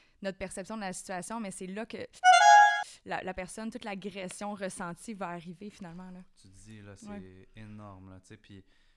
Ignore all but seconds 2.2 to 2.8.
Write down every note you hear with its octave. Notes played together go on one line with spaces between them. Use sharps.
F#5
F5
G#5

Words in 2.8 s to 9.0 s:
la, la personne, toute l'agression ressentie va arriver finalement. Là. Tu dis, là, c'est Ouais. énorme, là, tu sais, puis...